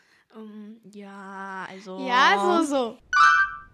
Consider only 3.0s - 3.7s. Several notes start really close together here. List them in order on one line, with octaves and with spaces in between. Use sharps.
F#6 D6 E6 G6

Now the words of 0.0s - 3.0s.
Um, ja, also. Ja, so, so.